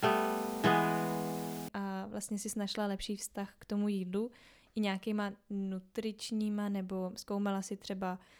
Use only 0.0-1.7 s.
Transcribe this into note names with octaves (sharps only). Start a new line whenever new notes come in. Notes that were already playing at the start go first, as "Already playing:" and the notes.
G3 A3 B3
E3 G#3 B3